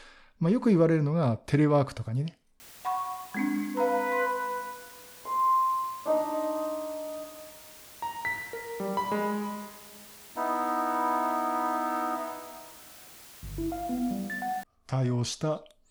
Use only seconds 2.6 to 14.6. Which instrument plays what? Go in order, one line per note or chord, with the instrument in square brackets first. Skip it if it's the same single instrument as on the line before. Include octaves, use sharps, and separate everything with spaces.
[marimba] F#5 B5 C#6
G#3 C4 D4
[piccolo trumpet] B4 [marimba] F5 A#5
[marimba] C6
[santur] C6
D4 D#4 D#5
[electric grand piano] A#5
B6
A#4
G3
B5
G#3
[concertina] B3 D#4 E4
[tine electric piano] G1
E4
F5
B3
G3
A6
F#5